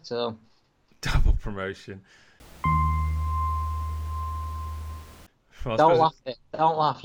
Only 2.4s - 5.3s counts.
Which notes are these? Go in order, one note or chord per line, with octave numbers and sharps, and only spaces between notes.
D#2 C6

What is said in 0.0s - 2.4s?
So. Double promotion.